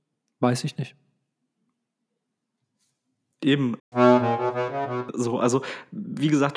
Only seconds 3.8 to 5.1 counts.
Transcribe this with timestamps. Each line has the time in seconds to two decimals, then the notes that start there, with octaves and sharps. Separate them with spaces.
3.95 B2
4.19 A#2
4.36 B2
4.53 B2
4.69 C#3
4.85 B2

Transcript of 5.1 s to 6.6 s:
so, also wie gesagt,